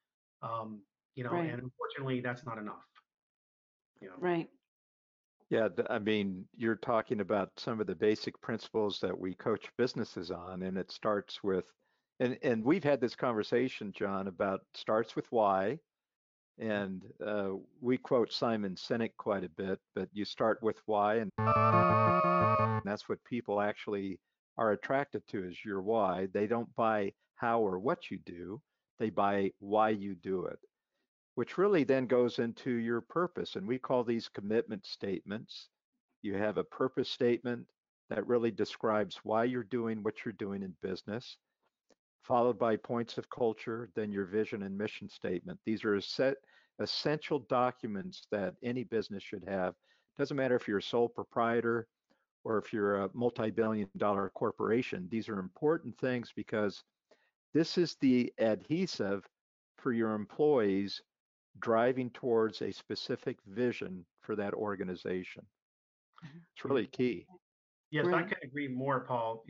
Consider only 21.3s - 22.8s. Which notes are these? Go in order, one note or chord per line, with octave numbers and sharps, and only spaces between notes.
A2
D5 E5
A2
F3 C#5 D#5
A2
F3
F3
A2
A2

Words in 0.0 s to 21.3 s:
um, you know right. and unfortunately that's not enough you know right yeah, I mean, you're talking about some of the basic principles that we coach businesses on, and it starts with, and and we've had this conversation, John, about starts with why, and uh, we quote Simon Sinek quite a bit, but you start with why, and